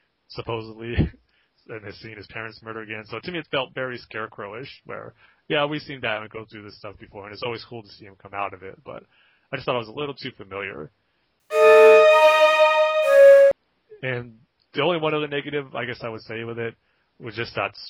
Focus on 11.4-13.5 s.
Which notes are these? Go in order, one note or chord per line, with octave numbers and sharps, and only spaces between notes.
A4 D#5
A#5
C#5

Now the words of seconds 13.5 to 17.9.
And the only one other negative, I guess I would say with it, was just that